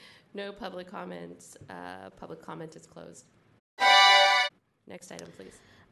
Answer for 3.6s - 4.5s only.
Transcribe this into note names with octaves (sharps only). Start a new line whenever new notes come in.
D5 F#5 G5 B5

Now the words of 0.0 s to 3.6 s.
no public comments, uh, public comment is closed.